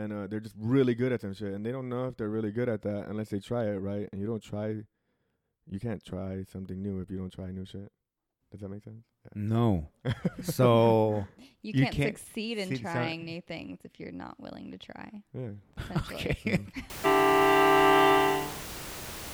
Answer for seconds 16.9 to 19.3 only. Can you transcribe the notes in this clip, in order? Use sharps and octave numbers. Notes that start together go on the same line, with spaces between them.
D3 E4 G4